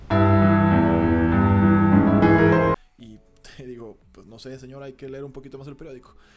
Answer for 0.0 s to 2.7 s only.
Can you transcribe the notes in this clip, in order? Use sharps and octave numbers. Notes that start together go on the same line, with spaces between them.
G2 E4
E3
E2
E3
G2
E3
G#2 C#4
E4
E3 G#4
A#4
C5